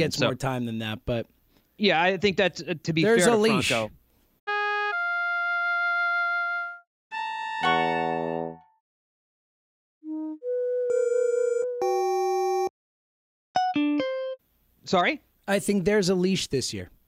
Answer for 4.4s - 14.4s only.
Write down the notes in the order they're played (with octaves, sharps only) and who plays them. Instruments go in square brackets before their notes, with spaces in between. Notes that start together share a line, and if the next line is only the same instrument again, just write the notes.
[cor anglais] G#4
F5
[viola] A5 A#5
[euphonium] E2 [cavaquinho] F#5 C#6
[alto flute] D#4
B4
[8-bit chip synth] A#4
F#4 G5
[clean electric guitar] F#5
D4
C5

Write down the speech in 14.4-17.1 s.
Sorry. I think there's a leash this year.